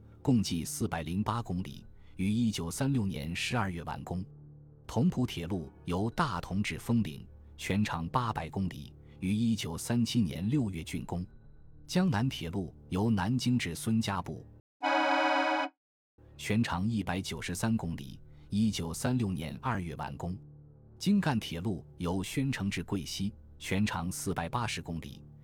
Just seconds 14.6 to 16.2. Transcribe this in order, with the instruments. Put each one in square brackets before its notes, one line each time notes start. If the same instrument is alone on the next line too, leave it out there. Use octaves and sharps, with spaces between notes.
[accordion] C#4 D#4 F#5 G#5 B5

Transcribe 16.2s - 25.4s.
全长一百九十三公里，一九三六年二月完工。京赣铁路由宣城至贵溪，全长四百八十公里，